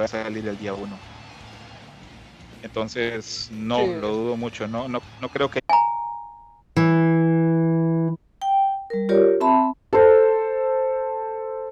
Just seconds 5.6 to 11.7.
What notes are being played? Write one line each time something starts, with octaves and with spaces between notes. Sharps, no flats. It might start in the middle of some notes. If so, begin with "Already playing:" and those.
G#5 A#5
E3
G5
G3 A#4
F4 G4 A#4 C#5 D5
C4 E5 A5 B5
A4 C5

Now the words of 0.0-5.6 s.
vaya a salir el día 1. Entonces, no, lo dudo mucho. No, no, no creo que